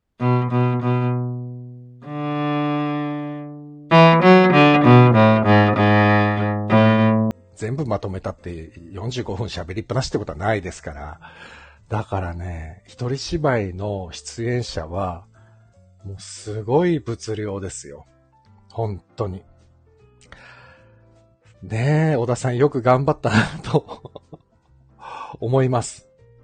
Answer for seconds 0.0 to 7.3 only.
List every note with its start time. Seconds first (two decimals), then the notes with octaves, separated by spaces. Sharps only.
0.21 B2
0.51 B2
0.83 B2
2.06 D3
3.91 E3
4.23 F#3
4.53 D3
4.84 B2
5.15 A2
5.46 G#2
5.77 G#2
6.69 A2